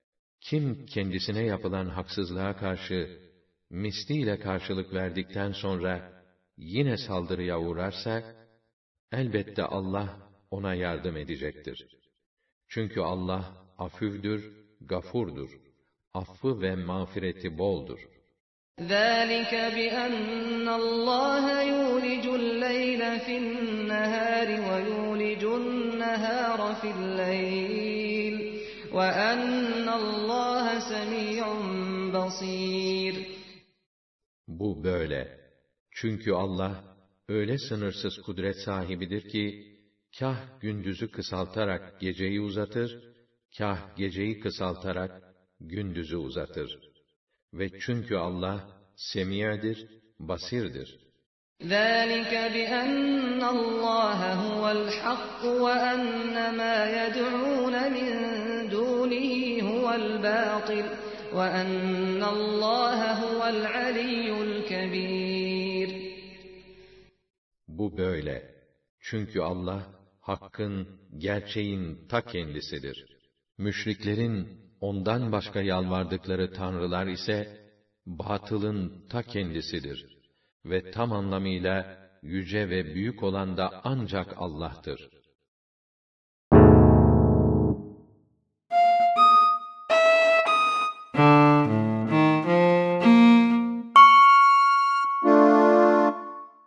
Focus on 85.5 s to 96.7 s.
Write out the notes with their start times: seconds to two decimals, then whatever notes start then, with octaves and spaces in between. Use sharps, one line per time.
86.52 D#2 G#2 B2 G#3 A3
88.72 F5
89.17 D#6
89.90 E5
90.47 D#6
91.15 D3
91.69 A2
92.08 D#3
92.47 F3
93.01 A#3
93.96 C#6 F6
95.25 A3 D4 F4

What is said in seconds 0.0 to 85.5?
Kim kendisine yapılan haksızlığa karşı misliyle karşılık verdikten sonra yine saldırıya uğrarsa, elbette Allah ona yardım edecektir. Çünkü Allah afüvdür, gafurdur. Affı ve mağfireti boldur. ذَٰلِكَ بِأَنَّ اللّٰهَ يُولِجُ اللَّيْلَ فِي النَّهَارِ وَيُولِجُ النَّهَارَ فِي اللَّيْلِ وَأَنَّ اللّٰهَ سَمِيعٌ بَصِيرٌ Bu böyle. Çünkü Allah öyle sınırsız kudret sahibidir ki, kah gündüzü kısaltarak geceyi uzatır, kah geceyi kısaltarak gündüzü uzatır. Ve çünkü Allah semiyedir, basirdir. ذَٰلِكَ بِأَنَّ اللّٰهَ هُوَ الْحَقُّ وَأَنَّ مَا يَدْعُونَ مِن دُونِهِ هُوَ الْبَاطِلُ وَأَنَّ اللّٰهَ هُوَ الْعَلِيُّ الْكَبِيرُ Bu böyle. Çünkü Allah, hakkın, gerçeğin ta kendisidir. Müşriklerin ondan başka yalvardıkları tanrılar ise, batılın ta kendisidir. Ve tam anlamıyla yüce ve büyük olan da ancak Allah'tır.